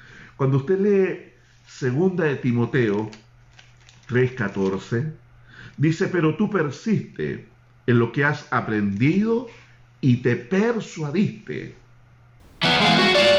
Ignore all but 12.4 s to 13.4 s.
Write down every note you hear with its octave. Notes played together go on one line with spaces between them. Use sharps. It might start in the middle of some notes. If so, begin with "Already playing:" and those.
E3 B3
G#3 F5
F#4
F4 D5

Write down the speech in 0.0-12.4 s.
Cuando usted lee segunda de Timoteo 3:14, dice, pero tú persiste en lo que has aprendido y te persuadiste.